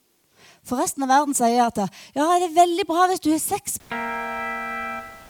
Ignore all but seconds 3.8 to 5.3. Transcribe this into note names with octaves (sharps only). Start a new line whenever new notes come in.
A#3 E5 G5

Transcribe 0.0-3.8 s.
For resten av verden sier at ja, det er veldig bra hvis du har sex